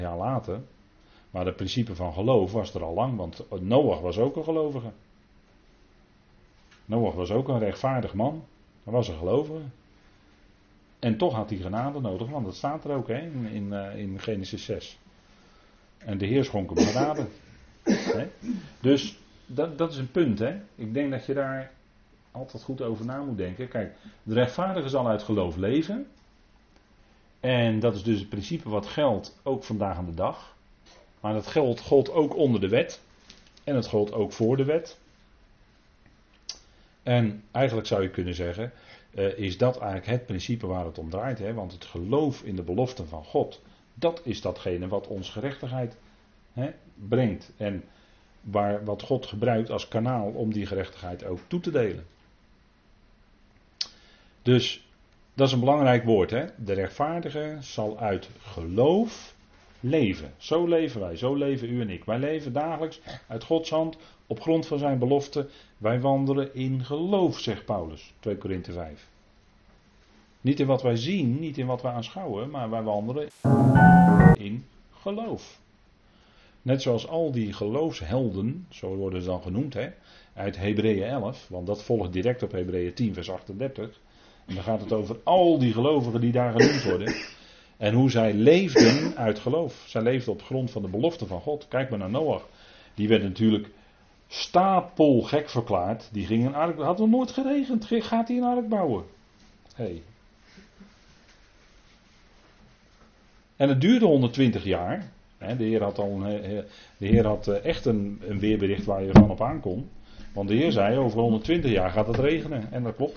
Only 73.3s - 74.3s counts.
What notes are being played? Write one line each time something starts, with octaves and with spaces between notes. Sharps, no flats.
A#2 C#3 G#3
C3
F3 F#5 A5 F#6
G#2
D#3 F#3 F#4 A#4 A#6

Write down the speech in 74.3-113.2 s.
in geloof. Net zoals al die geloofshelden, zo worden ze dan genoemd, hè, uit Hebreeën 11, want dat volgt direct op Hebreeën 10, vers 38. En dan gaat het over al die gelovigen die daar genoemd worden. En hoe zij leefden uit geloof. Zij leefden op grond van de belofte van God. Kijk maar naar Noach. Die werd natuurlijk stapelgek verklaard. Die ging een ark. Had nog nooit geregend. Gaat hij een ark bouwen? Hey. En het duurde 120 jaar. De Heer had, al een, de Heer had eh, echt een, een weerbericht waar je van op aankon. Want de Heer zei: over 120 jaar gaat het regenen. En dat klopt